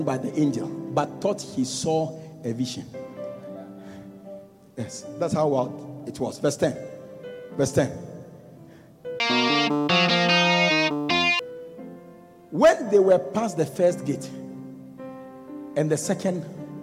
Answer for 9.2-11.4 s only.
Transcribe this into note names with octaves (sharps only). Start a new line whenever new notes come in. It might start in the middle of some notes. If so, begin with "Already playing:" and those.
Already playing: A#3
B2
D3
D3
F3 F#3
F3 A#3
D#4
D#3
D3
F2 F4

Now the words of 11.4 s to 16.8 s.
When they were past the first gate and the second